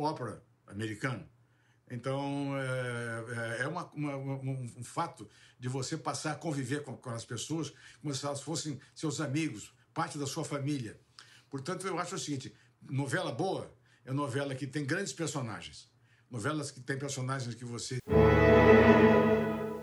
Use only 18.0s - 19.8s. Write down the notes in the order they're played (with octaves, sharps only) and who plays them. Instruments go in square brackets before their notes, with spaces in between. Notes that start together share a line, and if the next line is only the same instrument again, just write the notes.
[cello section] D#2 A2 E5 [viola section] G#4 A4 B4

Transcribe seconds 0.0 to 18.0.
opera americano. Então, é, é, é uma, uma, um, fato de você passar a conviver com, com, as pessoas como se elas fossem seus amigos, parte da sua família. Portanto, eu acho o seguinte: novela boa é novela que tem grandes personagens. Novelas que tem personagens que você